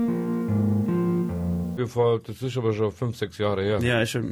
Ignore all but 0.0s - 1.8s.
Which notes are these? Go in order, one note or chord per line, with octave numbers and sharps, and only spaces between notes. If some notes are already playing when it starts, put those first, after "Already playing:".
Already playing: A#3
F3
G#2
F3
F2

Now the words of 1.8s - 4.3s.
wir vor, das ist aber schon fünf, sechs Jahre her. ja, ist schon.